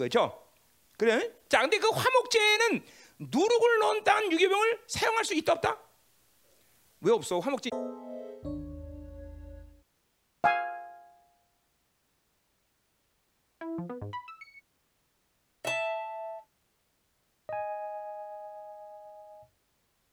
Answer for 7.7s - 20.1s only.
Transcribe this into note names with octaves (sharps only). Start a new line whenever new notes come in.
B3 G#4 A4 C5 D#5 E5
G1 D#2 D4 C#5
F5 G#5
E4
F3
B3
G#2
B5
E6
C#7
E5 A5
D#5 G#5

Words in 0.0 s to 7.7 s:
거죠. 그래? 자, 근데 그 화목제는 누룩을 넣은 딴 유교병을 사용할 수 있다 없다? 왜 없어? 화목제